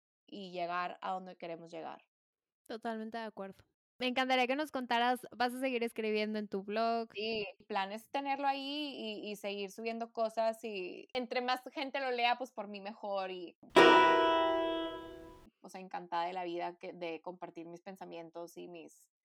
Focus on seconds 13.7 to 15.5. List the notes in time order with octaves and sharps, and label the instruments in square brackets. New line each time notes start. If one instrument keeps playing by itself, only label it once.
[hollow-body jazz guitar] E4 F#4 G4 A#4 B4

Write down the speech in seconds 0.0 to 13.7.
y llegar a donde queremos llegar. Totalmente de acuerdo. Me encantaría que nos contaras, ¿vas a seguir escribiendo en tu blog? Sí, el plan es tenerlo ahí y, seguir subiendo cosas y entre más gente lo lea, pues por mí mejor y,